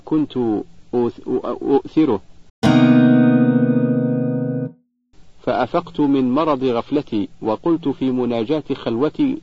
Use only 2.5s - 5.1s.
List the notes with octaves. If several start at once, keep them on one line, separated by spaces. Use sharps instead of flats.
C3 D#3 A#3 B3 D4 D#4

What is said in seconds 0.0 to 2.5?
كنت أؤثره